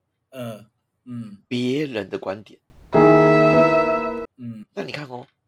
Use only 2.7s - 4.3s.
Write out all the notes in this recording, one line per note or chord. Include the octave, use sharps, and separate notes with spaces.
D#3 A#3 E4 G#4 E5
A#3 E4 B4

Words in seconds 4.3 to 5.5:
嗯那你看哦，